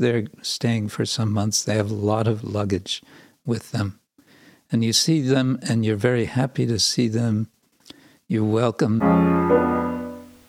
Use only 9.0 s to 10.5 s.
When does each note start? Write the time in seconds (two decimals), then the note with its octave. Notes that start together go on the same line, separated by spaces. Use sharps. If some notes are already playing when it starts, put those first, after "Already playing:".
Already playing: F2 F3 G#3 C#4 F4
9.50 B3 D4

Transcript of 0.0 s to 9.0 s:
they're staying for some months, they have a lot of luggage with them. And you see them, and you're very happy to see them. You welcome